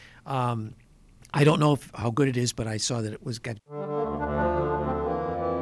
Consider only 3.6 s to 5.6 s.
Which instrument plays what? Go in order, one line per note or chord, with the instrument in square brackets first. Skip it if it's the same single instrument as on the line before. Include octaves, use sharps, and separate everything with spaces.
[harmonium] D3
G3
D3
A#3
D2 A3
D2 D4
F3 D4
D3 D4
D2 D4
D3 C4
E3 A#3
F2
E3